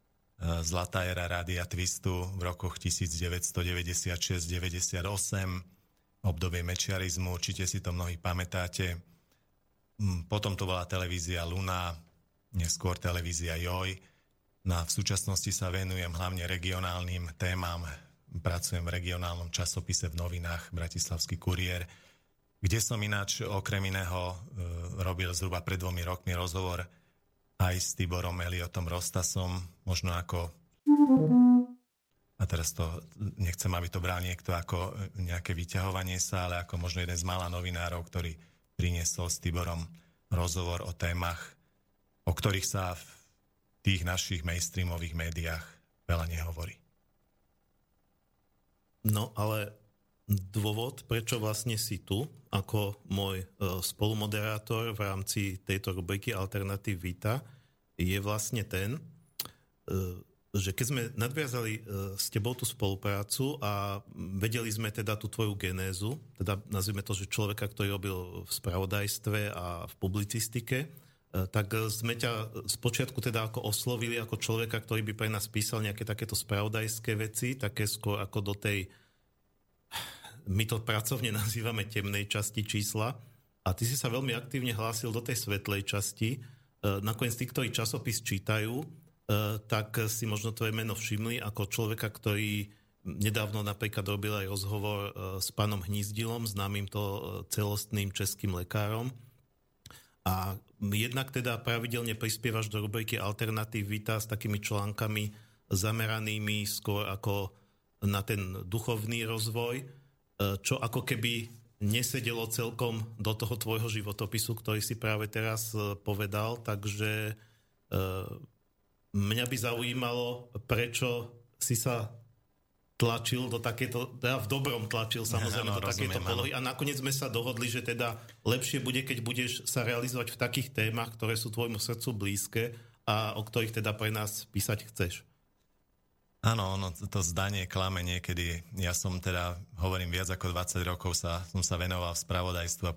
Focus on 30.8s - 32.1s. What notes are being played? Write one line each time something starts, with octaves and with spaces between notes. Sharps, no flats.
D4
D4
C4
D#3
B3